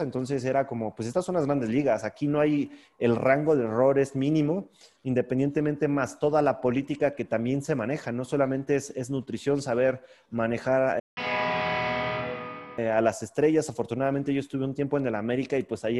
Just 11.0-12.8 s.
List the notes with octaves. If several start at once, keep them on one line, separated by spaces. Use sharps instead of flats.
G#3 B3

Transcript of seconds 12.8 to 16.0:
eh, a las estrellas, afortunadamente yo estuve un tiempo en el América y pues ahí